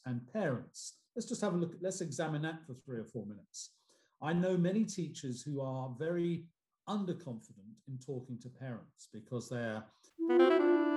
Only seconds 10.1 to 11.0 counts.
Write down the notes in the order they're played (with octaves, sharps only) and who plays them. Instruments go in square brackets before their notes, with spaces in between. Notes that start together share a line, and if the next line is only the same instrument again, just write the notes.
[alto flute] E4
[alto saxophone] B3 [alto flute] F4
[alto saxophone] C4
[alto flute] F#4
[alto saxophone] E4
[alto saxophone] D4 [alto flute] F4
[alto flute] E4